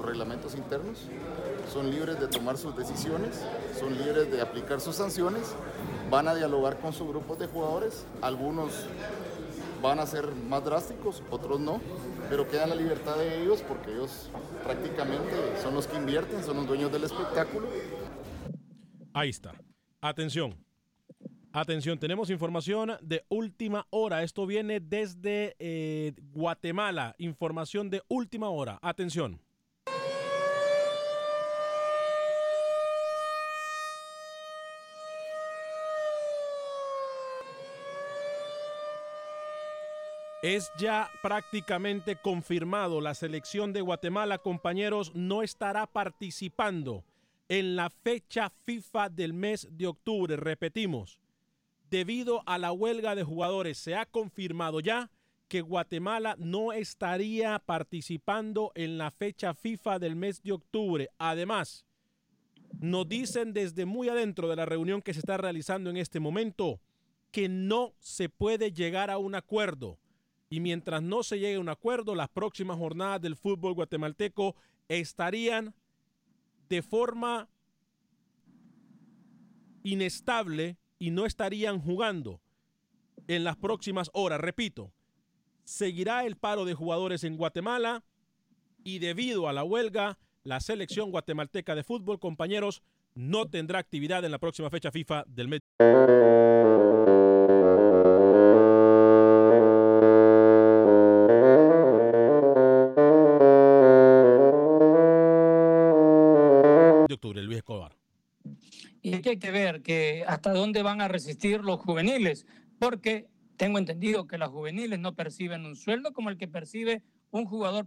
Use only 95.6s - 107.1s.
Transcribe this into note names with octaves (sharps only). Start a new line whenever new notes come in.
A#2
C3
B2
A#2
A2
G#2
A2
G2
G2
F#2
G#2
F#2
F#2
G2
G#2
A2
A#2
A2
A2
G#2
A#2
C3
D#3
E3
C3
A2
A#2
A#2
D3
C#3
C3
D3
D#3
D3
C#3
C3
B2
C#3
D3
D#3
D#3
E3
D#3
D3
C#3
D3
E3
D#3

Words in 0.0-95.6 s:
reglamentos internos, son libres de tomar sus decisiones, son libres de aplicar sus sanciones, van a dialogar con sus grupos de jugadores, algunos van a ser más drásticos, otros no, pero queda la libertad de ellos porque ellos prácticamente son los que invierten, son los dueños del espectáculo. Ahí está. Atención, Atención, tenemos información de última hora. Esto viene desde eh, Guatemala. Información de última hora. Atención. Es ya prácticamente confirmado. La selección de Guatemala, compañeros, no estará participando en la fecha FIFA del mes de octubre. Repetimos, debido a la huelga de jugadores, se ha confirmado ya que Guatemala no estaría participando en la fecha FIFA del mes de octubre. Además, nos dicen desde muy adentro de la reunión que se está realizando en este momento que no se puede llegar a un acuerdo. Y mientras no se llegue a un acuerdo, las próximas jornadas del fútbol guatemalteco estarían de forma inestable y no estarían jugando en las próximas horas. Repito, seguirá el paro de jugadores en Guatemala y debido a la huelga, la selección guatemalteca de fútbol, compañeros, no tendrá actividad en la próxima fecha FIFA del mes